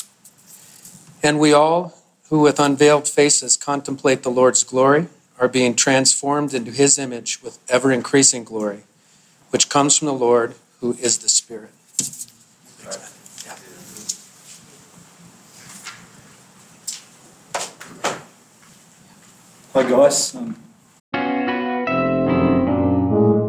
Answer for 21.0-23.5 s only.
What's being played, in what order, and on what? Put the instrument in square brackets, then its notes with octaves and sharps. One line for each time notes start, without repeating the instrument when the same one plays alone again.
[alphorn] B3 [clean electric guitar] C#4 F4 F#4
[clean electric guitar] F4 F#4 B4
[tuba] F1 [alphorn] C4 [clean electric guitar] E5
[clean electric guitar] F#2 D#3 E4
[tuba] F#2 [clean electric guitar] A#2 [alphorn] D4
[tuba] A2 [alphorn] G#3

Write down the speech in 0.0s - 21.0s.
And we all who with unveiled faces contemplate the Lord's glory are being transformed into his image with ever increasing glory, which comes from the Lord who is the Spirit. Hi guys, um,